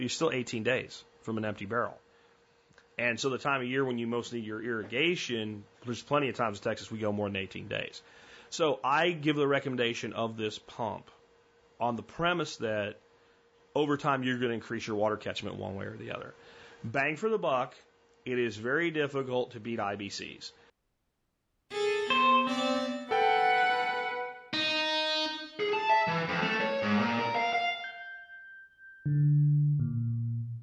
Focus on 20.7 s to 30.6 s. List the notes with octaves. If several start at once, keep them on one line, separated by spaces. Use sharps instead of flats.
G#4 A4
B3 C5
B3 C4 D5
A4 B4 F#5 G5
D#4
G#4
A5
E5
E3
F2
A3
C#5
G#2
A#2
A#4
F5
F5
G6
D3
A#2